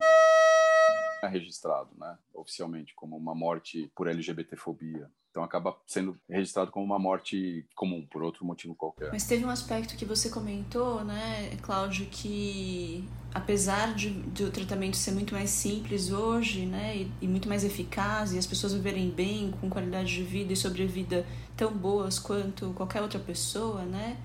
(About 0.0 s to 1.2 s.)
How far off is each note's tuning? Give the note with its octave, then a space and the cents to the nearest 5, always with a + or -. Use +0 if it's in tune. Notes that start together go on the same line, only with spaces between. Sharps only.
E5 -45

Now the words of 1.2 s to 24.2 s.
é registrado, né, oficialmente como uma morte por LGBTfobia. Então acaba sendo registrado como uma morte comum, por outro motivo qualquer. Mas teve um aspecto que você comentou, né, Cláudio, que apesar de, de o tratamento ser muito mais simples hoje, né, e, e, muito mais eficaz, e as pessoas viverem bem, com qualidade de vida e sobrevida tão boas quanto qualquer outra pessoa, né,